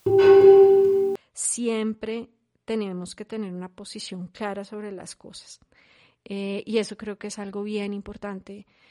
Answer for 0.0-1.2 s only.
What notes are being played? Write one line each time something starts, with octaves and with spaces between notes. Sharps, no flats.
G4
G4
G4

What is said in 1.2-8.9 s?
siempre tenemos que tener una posición clara sobre las cosas. Eh, y eso creo que es algo bien importante